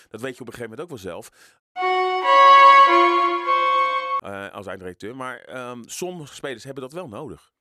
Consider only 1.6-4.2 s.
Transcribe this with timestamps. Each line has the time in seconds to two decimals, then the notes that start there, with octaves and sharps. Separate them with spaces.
1.77 F#4 F#5
2.23 C#5 B5
2.88 F4 C#6
3.45 C5 C#6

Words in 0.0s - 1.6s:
Dat weet je op een gegeven moment ook wel zelf